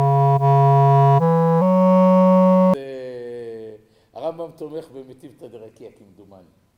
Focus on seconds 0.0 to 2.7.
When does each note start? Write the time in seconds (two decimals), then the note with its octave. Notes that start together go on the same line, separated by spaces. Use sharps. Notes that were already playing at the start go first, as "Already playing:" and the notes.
Already playing: C#3
0.38 C#3
1.20 E3
1.61 F#3